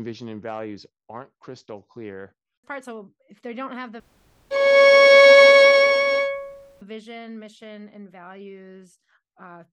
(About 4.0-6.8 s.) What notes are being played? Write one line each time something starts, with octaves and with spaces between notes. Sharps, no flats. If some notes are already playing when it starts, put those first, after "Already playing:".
C#5 C#6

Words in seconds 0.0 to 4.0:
vision, and values aren't crystal clear. Part so if they don't have the